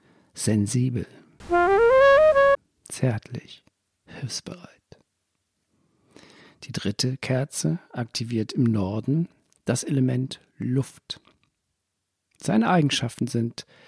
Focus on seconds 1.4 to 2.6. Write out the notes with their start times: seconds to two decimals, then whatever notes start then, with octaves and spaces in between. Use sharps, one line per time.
1.50 F4
1.67 G4
1.78 A#4
1.90 C5
2.01 C#5
2.18 D#5
2.34 C#5